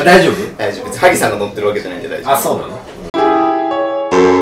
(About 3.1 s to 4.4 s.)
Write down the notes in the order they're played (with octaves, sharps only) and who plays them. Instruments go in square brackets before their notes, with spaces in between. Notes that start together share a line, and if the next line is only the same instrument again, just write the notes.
[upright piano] E4 G4 G#4
C#5
[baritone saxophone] F#2 [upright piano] A4 C5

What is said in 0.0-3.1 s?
あ大丈夫？大丈夫。別に萩さんが乗ってるわけじゃないんで大丈夫。あそうなの、